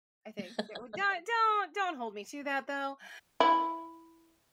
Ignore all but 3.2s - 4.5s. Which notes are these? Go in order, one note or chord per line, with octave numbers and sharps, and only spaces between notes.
E4